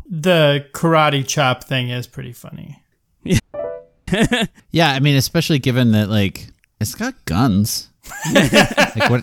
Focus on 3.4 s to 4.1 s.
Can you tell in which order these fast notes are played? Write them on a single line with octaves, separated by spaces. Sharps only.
D5 E5 B4